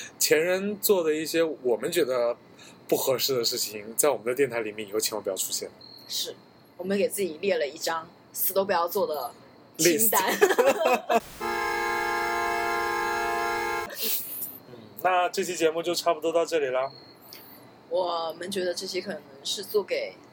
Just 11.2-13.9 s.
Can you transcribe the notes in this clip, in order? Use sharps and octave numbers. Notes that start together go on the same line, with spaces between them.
A#3 F4 G#4 A4 C6 E6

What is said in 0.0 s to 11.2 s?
前人做的一些我们觉得不合适的事情，在我们的电台里面以后千万不要出现。是我们给自己列了一张死都不要做的清单。